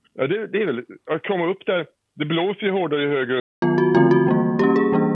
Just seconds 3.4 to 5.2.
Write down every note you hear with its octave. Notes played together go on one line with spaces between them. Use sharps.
D#3 F#3 B3 F4
F#4
D3 F3 A3 C4 F4
F#4
E3 G3 A#3
G3 A#3 C#4 G4
G#4
E3 G3 A#3 D4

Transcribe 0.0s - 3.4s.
Ja, det, det är väl, att komma upp där, det blåser ju hårdare ju högre